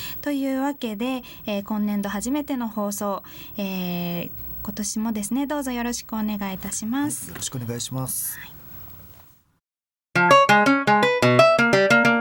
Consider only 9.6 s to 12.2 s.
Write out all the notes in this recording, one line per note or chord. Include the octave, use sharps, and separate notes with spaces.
F3
C#5
G#3
C#4
G#3
B4
B2
E5
A#3
G3
A#3
A#3